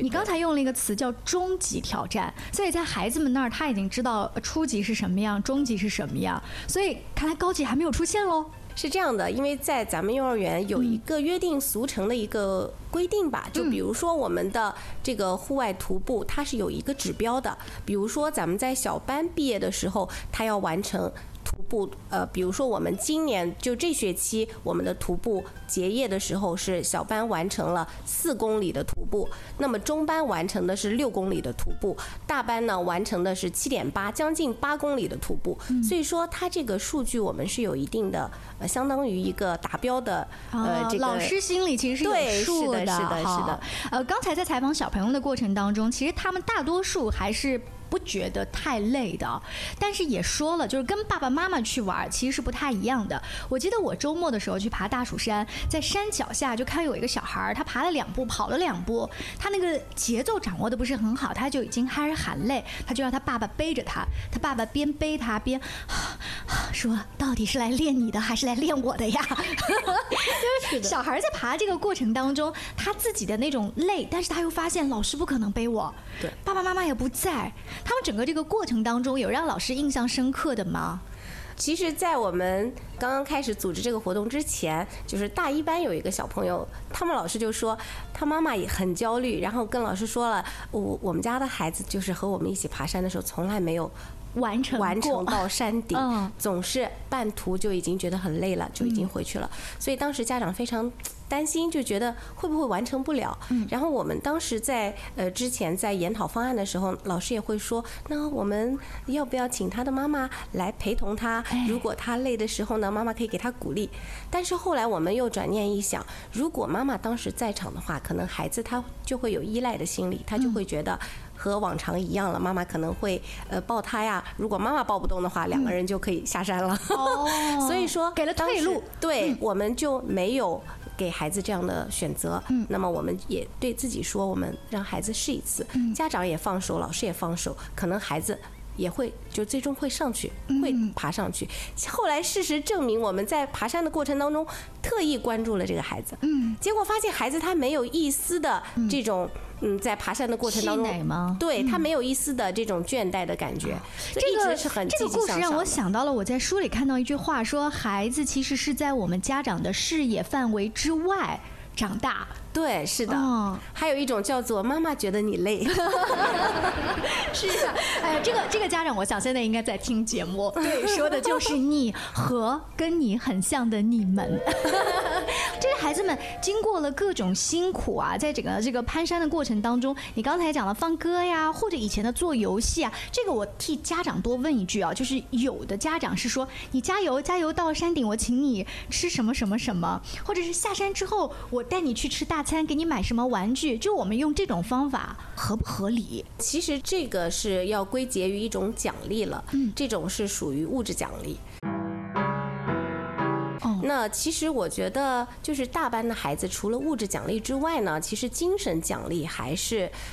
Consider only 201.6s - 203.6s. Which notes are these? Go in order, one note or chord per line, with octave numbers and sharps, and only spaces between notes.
A1 G2 E3
C#2 C#3 G3 C#4
F#1 F#2 E3 B3
C#3 E3 G3 C#4 G4